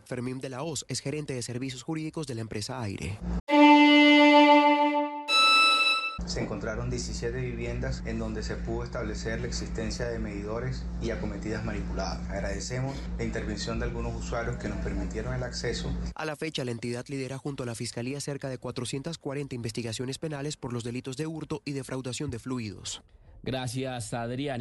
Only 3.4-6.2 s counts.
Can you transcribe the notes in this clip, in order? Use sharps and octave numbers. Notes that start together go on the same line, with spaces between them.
D4
E6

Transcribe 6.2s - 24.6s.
Encontraron 17 viviendas en donde se pudo establecer la existencia de medidores y acometidas manipuladas. Agradecemos la intervención de algunos usuarios que nos permitieron el acceso. A la fecha, la entidad lidera junto a la Fiscalía cerca de 440 investigaciones penales por los delitos de hurto y defraudación de fluidos. Gracias, Adrián.